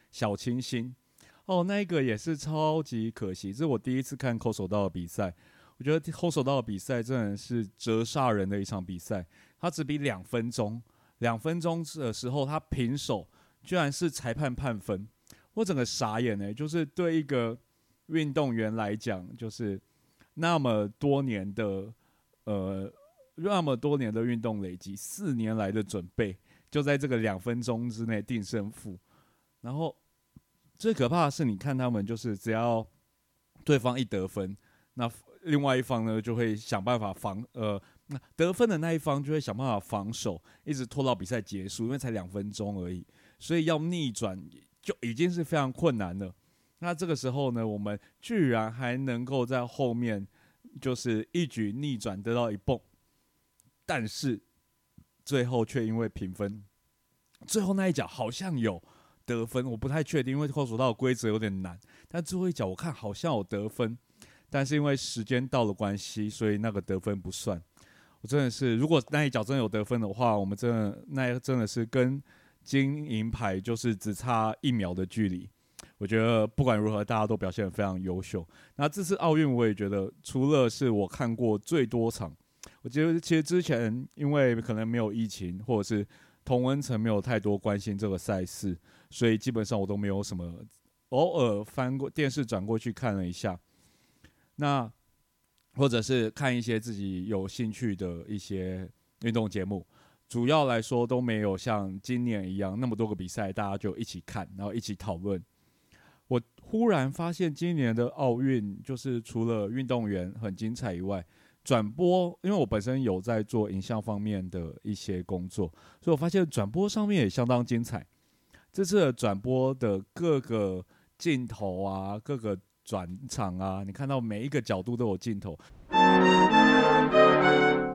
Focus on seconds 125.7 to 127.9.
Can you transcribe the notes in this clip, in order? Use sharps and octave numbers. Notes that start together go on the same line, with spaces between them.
D#3 F#3 C4 A5
A#5
D#3 A3 C4 A5
D3 F#3 C4 D#5
F#5